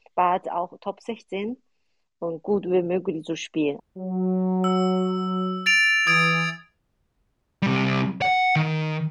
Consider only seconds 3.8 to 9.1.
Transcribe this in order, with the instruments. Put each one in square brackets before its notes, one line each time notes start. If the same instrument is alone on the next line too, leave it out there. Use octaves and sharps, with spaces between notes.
[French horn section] F#3
[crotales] E6
A6 D7 F7
[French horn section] E3 [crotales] D#6 G#6 D7
[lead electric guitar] C3 G3
F#5
D#3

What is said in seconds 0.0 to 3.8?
war auch Top 16 und gut wie möglich zu spielen.